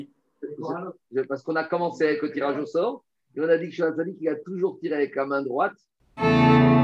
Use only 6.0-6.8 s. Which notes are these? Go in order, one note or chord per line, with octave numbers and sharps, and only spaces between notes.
E2 C#3 E3 A3 A4